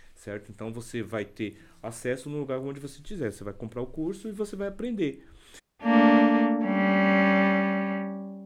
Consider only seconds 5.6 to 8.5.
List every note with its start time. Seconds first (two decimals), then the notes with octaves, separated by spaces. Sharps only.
5.83 A3 A#3 D4
6.65 G3 C#4